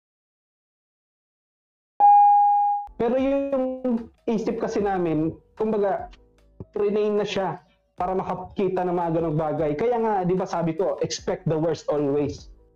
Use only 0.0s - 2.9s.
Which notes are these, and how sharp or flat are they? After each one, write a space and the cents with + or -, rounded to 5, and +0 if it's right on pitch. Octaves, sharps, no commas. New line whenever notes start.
G#5 -25